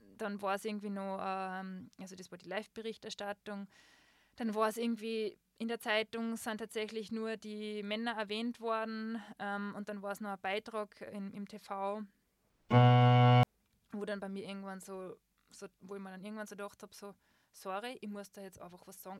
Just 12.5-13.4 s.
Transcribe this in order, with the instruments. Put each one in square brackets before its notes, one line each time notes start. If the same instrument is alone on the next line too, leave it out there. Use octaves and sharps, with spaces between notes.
[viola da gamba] B2